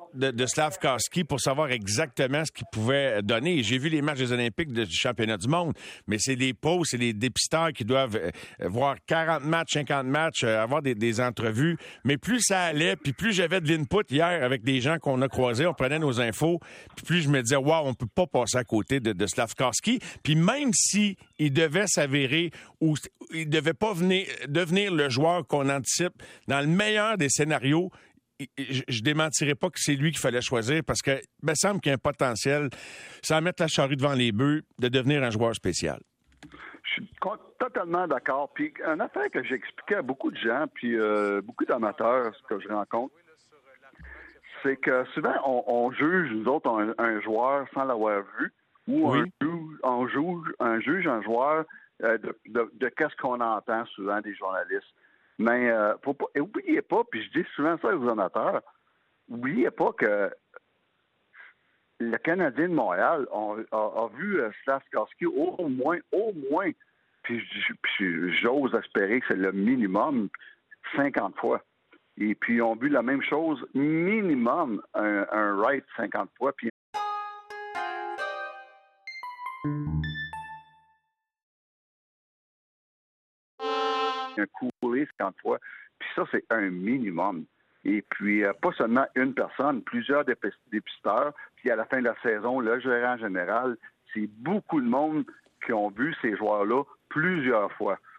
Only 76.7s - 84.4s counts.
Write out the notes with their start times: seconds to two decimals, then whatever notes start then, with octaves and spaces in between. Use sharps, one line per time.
76.94 G#4 G#5 A#5 D#6
77.50 G#4
77.75 F4 F#4 G#4 G5
78.18 C5 D5 D#5 G5
79.07 C7
79.23 B5
79.46 C6
79.64 D3
79.87 D#2
80.04 A6
80.33 A5
83.60 C4 C#4 A4